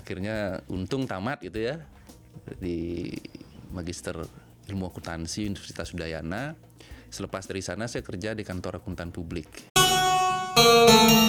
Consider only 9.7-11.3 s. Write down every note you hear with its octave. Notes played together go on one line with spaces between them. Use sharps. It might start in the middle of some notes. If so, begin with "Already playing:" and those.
F#4
A#3
A3
A#5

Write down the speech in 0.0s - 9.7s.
akhirnya untung tamat gitu ya di magister ilmu akuntansi Universitas Udayana. Selepas dari sana saya kerja di kantor akuntan publik.